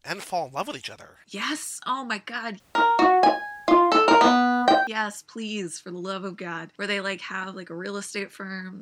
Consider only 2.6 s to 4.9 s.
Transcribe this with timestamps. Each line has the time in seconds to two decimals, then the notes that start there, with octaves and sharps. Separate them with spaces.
2.75 A#4
2.99 F#4
3.23 G#5
3.68 F4
3.92 A4
4.08 A#4
4.21 B3
4.68 G5